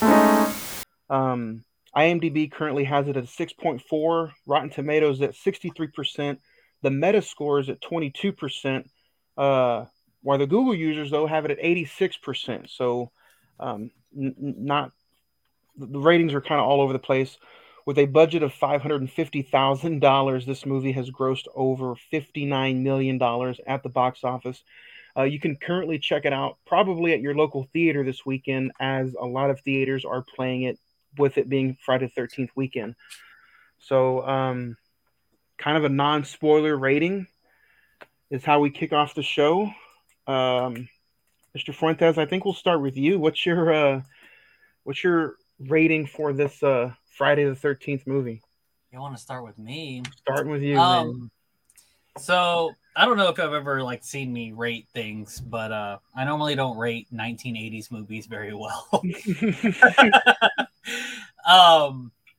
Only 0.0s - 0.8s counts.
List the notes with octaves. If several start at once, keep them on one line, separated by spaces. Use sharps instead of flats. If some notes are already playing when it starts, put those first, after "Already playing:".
G#3 A3 C#4 D#4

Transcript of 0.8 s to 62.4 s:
Um, IMDb currently has it at six point four. Rotten Tomatoes at sixty three percent. The Meta score is at twenty two percent. Uh, while the Google users though have it at eighty six percent. So, um, n- not the the ratings are kind of all over the place. With a budget of $550,000, this movie has grossed over $59 million at the box office. Uh, you can currently check it out probably at your local theater this weekend, as a lot of theaters are playing it with it being Friday the 13th weekend. So, um, kind of a non spoiler rating is how we kick off the show. Um, Mr. Fuentes, I think we'll start with you. What's your uh, what's your rating for this uh, Friday the Thirteenth movie? You want to start with me? Starting with you. Um so I don't know if I've ever like seen me rate things, but uh I normally don't rate 1980s movies very well. um